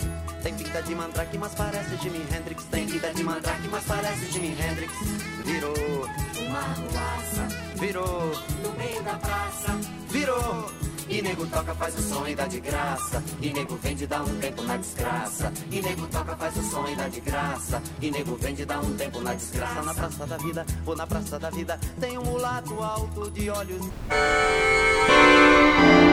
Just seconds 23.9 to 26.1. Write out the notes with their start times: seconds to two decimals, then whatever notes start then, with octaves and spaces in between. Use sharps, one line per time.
24.10 D#3 C4 A4 D5 F#5
24.49 G4
25.09 D4 F#4 B4 C5
25.77 F2 C3 E3 G5 B5